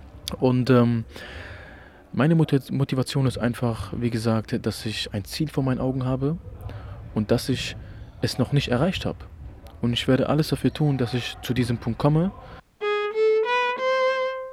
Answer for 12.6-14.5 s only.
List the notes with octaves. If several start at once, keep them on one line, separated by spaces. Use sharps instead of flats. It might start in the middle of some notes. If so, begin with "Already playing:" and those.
G#4
A4
B4
C5